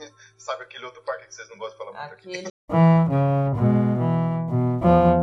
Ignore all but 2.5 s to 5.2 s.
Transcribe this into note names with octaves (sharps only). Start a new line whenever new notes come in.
E3
C#3
B2 G#3
E3
B2
E2 F3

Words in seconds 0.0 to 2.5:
Sabe aquele outro parque que vocês não gostam de falar muito aquele aqui?